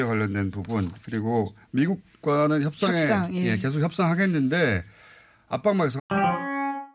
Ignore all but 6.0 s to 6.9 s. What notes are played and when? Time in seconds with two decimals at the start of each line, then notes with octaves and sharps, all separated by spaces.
6.11 G3
6.17 G4
6.24 F3
6.30 C#4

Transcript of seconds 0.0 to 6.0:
관련된 부분 그리고 미국과는 협상에 협상, 예. 예, 계속 협상하겠는데 계속